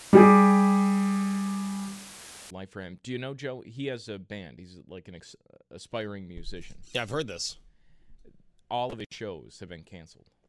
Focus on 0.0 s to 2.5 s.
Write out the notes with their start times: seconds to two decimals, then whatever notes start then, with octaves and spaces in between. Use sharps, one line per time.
0.13 G3 G4 G#4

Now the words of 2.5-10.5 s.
life for him. Do you know Joe? He has a band. He's like an ex- aspiring musician. Yeah, I've heard this. All of his shows have been canceled.